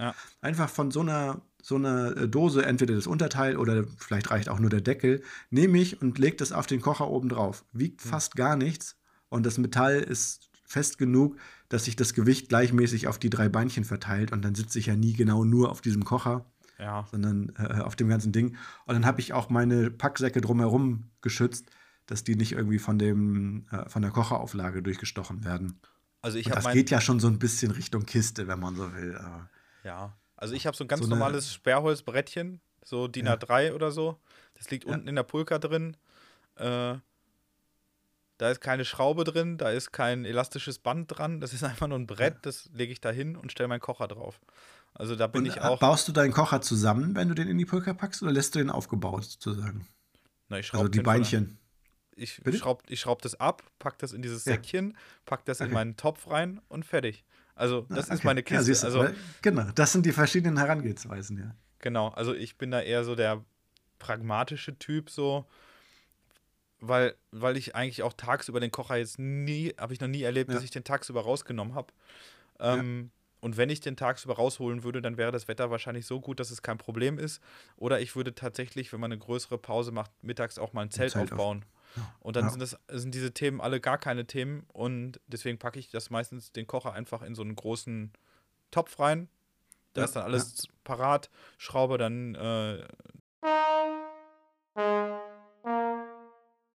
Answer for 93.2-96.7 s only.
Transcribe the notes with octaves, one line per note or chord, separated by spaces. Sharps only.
D#4
G#3
A#3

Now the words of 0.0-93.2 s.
Ja. Einfach von so einer so einer äh, Dose, entweder das Unterteil oder vielleicht reicht auch nur der Deckel, nehme ich und lege das auf den Kocher oben drauf. Wiegt mhm. fast gar nichts und das Metall ist fest genug, dass sich das Gewicht gleichmäßig auf die drei Beinchen verteilt und dann sitze ich ja nie genau nur auf diesem Kocher, ja. sondern äh, auf dem ganzen Ding. Und dann habe ich auch meine Packsäcke drumherum geschützt, dass die nicht irgendwie von dem äh, von der Kocherauflage durchgestochen werden. Also ich das geht ja schon so ein bisschen Richtung Kiste, wenn man so will. ja, also ich habe so ein ganz so normales Sperrholzbrettchen, so DIN A3 ja. oder so. Das liegt ja. unten in der Pulka drin. Äh, da ist keine Schraube drin, da ist kein elastisches Band dran. Das ist einfach nur ein Brett, das lege ich da hin und stelle meinen Kocher drauf. Also da bin und ich auch. Baust du deinen Kocher zusammen, wenn du den in die Pulka packst, oder lässt du den aufgebaut sozusagen? Na, ich also die Beinchen. ich schraube ich schraub das ab, pack das in dieses Säckchen, pack das okay. in meinen Topf rein und fertig. Also, das okay. ist meine Kiste. Ja, also, genau, das sind die verschiedenen Herangehensweisen, ja. Genau, also ich bin da eher so der pragmatische Typ, so, weil, weil ich eigentlich auch tagsüber den Kocher jetzt nie, habe ich noch nie erlebt, ja. dass ich den tagsüber rausgenommen habe. Ähm, ja. Und wenn ich den tagsüber rausholen würde, dann wäre das Wetter wahrscheinlich so gut, dass es kein Problem ist. Oder ich würde tatsächlich, wenn man eine größere Pause macht, mittags auch mal ein Zelt, ein Zelt aufbauen. Auf. Und dann ja. sind, das, sind diese Themen alle gar keine Themen und deswegen packe ich das meistens den Kocher einfach in so einen großen Topf rein. Da ja, ist dann alles ja. parat, schraube dann äh,